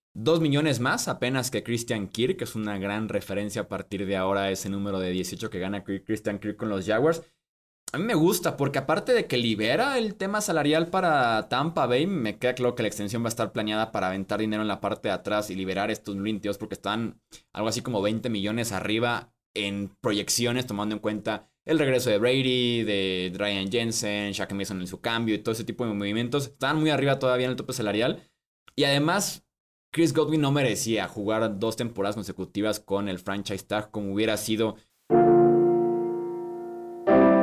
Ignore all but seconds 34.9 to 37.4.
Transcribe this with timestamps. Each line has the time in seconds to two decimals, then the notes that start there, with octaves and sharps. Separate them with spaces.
35.10 D3 F3 A#3 F4 A#4
37.07 G3 C4 E4 G4 D5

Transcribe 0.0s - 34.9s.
2 millones más apenas que Christian Kirk, que es una gran referencia a partir de ahora ese número de 18 que gana Christian Kirk con los Jaguars. A mí me gusta porque aparte de que libera el tema salarial para Tampa Bay, me queda claro que la extensión va a estar planeada para aventar dinero en la parte de atrás y liberar estos 22 porque están algo así como 20 millones arriba en proyecciones tomando en cuenta el regreso de Brady, de Ryan Jensen, Shaq Mason en su cambio y todo ese tipo de movimientos. Están muy arriba todavía en el tope salarial. Y además, Chris Godwin no merecía jugar dos temporadas consecutivas con el franchise tag como hubiera sido